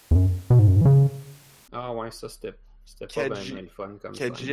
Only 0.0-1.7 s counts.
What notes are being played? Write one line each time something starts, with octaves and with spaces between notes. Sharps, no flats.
E2
F#2
B2
G#2
F#2
G#2
E3
C#3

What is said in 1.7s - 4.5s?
Ah ouais, ça c'était c'était pas Kaji- bien le fun comme Kaji ça.